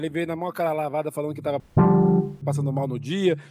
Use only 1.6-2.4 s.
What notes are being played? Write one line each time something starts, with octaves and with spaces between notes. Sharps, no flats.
D3 F3 G3